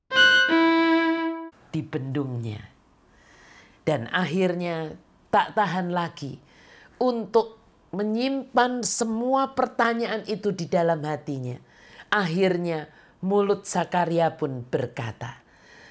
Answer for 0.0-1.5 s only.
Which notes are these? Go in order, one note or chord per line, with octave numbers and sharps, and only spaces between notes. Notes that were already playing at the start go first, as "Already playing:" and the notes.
C5 F#6
E4